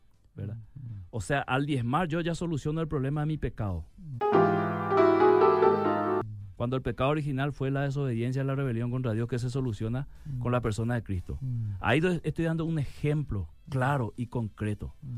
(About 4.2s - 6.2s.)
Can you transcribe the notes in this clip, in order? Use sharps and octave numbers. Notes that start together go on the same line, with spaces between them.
G#4
G#2 E3 F4 G4
G4
E4 F#4
F#4 G#4
G4 A4
G#2 D#3 G4 A4
D#4 F4
F#4